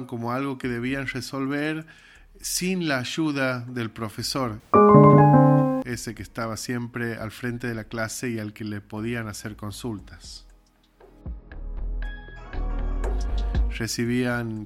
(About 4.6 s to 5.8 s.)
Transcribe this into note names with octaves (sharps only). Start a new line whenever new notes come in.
G#3 D6
C6
D3
C6
D3
G#5
C4